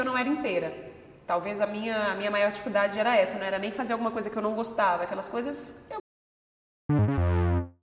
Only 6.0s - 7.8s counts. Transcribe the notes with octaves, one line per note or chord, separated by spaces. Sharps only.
D3
G#2
C#3
F2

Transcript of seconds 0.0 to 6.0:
eu não era inteira. Talvez a minha, a minha maior dificuldade era essa, não era nem fazer alguma coisa que eu não gostava. Aquelas coisas eu